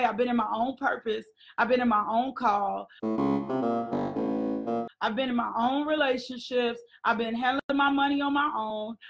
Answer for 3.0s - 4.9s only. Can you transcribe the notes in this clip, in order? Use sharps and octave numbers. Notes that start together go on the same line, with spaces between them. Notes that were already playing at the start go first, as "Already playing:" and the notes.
A2
C#2
C3
A#2
G1
A1
A#2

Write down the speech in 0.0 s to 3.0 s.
I've been in my own purpose. I've been in my own call.